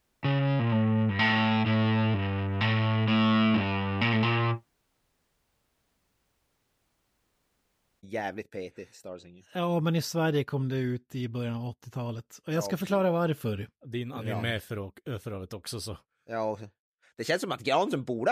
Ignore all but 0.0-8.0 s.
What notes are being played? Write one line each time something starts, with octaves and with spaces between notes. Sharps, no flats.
C#3
A#2
A2
G2
A2
A2
G2
A2
A2
G2
A#2
A2
A#2